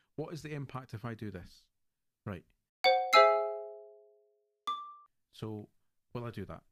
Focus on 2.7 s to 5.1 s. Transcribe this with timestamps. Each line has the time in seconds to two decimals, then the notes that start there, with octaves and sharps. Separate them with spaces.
2.84 C5 F#5
3.13 G#4 C5 E5 G#5 E6 C7
4.67 D6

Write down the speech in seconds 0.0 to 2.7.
what is the impact if i do this right